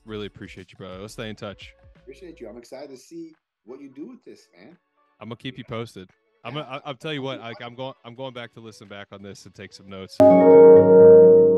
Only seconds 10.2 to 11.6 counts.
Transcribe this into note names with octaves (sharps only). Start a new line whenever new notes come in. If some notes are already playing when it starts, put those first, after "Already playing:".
Already playing: G#2 C#4 F#4 G#4 D#5 G#5
F#3 C#5
A#4
D#3 C#5
G#2 A#4
G#2
F#3